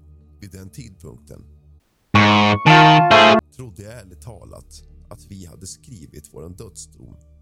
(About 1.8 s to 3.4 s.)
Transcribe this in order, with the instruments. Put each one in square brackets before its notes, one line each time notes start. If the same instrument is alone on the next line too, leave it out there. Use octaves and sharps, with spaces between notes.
[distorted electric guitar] G#2 [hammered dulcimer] C#6
[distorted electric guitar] D#3 [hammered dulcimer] F4 A5
[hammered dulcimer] A3 [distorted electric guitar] G#4 C5